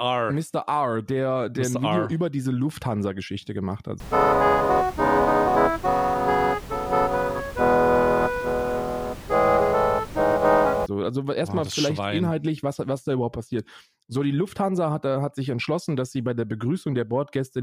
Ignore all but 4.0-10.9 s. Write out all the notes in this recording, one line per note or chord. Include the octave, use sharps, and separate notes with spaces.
E2 C#3 G#3 B3 A4
G#4
F#4
E2 C#3 G#3 B3 D#4
D#4
F#4
E4
C#3 F#3 B3 F#4
G#4
C#3 F#3 B3 A4
A4
B4
C#5
E2 B2 G#3 B3 B4
E2 B2 G#3 B3
A2 E3 G#3 G#4
G#4
A4
A2 E3 G#3 D#4
D#4
C#4